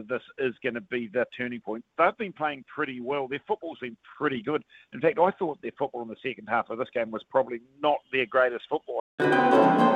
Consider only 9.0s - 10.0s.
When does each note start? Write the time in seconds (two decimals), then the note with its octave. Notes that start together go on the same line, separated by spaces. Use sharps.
9.20 D3 F#4 B4
9.32 B3 C4 G5
9.51 C#4 E4 A4 A#4 C5
9.62 F3 G#3 D4
9.78 A#3 C5 C#5 G5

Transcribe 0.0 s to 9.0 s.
this is going to be the turning point. They've been playing pretty well. Their football's been pretty good. In fact, I thought their football in the second half of this game was probably not their greatest football.